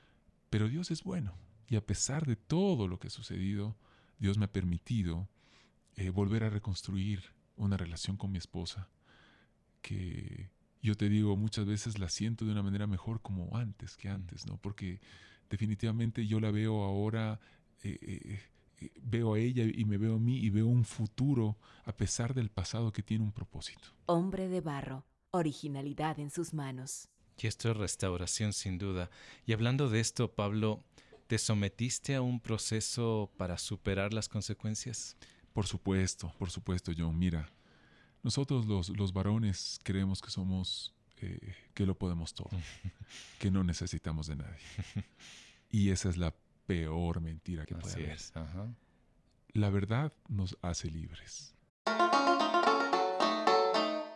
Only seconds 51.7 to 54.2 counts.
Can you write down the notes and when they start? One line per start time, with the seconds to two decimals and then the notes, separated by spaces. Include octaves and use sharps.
51.87 A3 A#4
51.99 F4
52.13 C#4 D#4
52.27 F4
52.40 A3 D#4
52.54 F4
52.63 A#4
52.66 C#4 A4
52.80 A#4
52.93 F#3 A4
53.20 A3 D#4
53.47 F#3 A4
53.74 A3 D#4